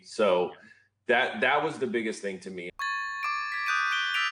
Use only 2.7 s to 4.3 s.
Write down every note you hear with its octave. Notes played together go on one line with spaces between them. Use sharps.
C#6 G#6 A6
C#6 D6 D7
G#6 B6
D#6 F#6 G6 D7 D#7
F#6 D7 G7
E6 A6 B6 D7 F7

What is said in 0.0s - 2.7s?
So that that was the biggest thing to me.